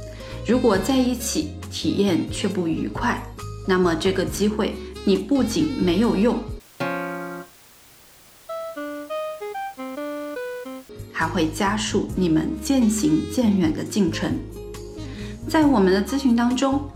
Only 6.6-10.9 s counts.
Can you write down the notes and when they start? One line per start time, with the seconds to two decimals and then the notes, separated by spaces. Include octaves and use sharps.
6.80 F3 C#4
8.49 E5
8.76 D4
9.10 D#5
9.41 G#4
9.54 G5
9.78 C4
9.97 D4
10.36 B4
10.65 C4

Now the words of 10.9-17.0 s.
还会加速你们渐行渐远的进程。在我们的咨询当中。